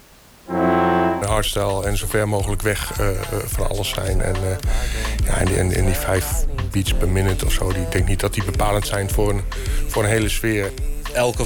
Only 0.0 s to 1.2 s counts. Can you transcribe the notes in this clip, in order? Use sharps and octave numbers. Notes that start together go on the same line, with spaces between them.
F2 F#3 C4 E4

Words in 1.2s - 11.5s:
hardstyle... en zo ver mogelijk weg van alles zijn. En, ja, en die vijf beats per minute of zo... Die, ik denk niet dat die bepalend zijn voor een, voor een hele sfeer. elke